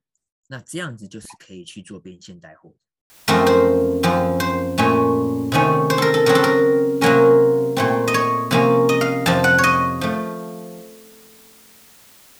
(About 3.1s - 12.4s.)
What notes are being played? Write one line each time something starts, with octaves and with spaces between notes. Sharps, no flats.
F#2 F3 A3 C4 A#4
C5
F#2 F3 C4
C5
A#2 A3 C#4
C3 D#3 A3 C#4
C5
A4 A#4
A4
C#3 F#3 C4 A#4
A4
A#4
C3 F#3 A#3 C#4 A#4
A#2 A3 C4
D#5
C#5
C3 F3 A#3 C#4
D#5
F5
F2 C3 F3 A5
F#5
C#5
D#5
F3 A3